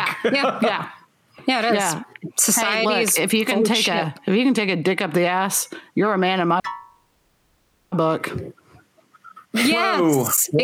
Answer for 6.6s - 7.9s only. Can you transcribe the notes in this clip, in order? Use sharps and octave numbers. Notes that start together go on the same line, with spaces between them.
A#5 B5 C#6 E6 A6 B6